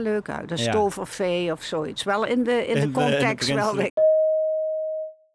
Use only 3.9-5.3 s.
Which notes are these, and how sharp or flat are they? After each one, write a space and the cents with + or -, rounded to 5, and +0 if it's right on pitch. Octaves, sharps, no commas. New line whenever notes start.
D#5 +15